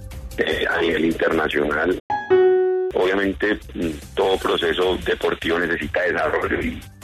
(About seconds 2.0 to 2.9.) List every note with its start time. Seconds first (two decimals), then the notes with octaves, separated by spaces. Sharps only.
2.10 G#5
2.30 F#4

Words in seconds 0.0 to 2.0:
eh, a nivel internacional.